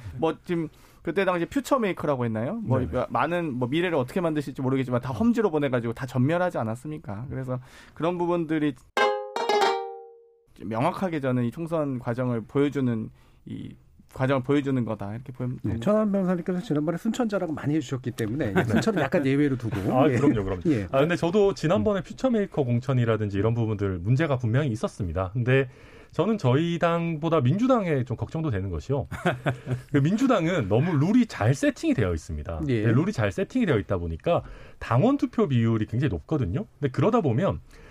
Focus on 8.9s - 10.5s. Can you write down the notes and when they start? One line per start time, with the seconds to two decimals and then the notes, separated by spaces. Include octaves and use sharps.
8.97 G#4 C5
9.36 A#4
9.49 G#4
9.61 G4 A#4